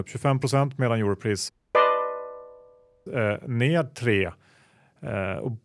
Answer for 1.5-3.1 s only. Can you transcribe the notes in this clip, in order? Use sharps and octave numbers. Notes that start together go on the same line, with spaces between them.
B4 D5 D#5 A5 C6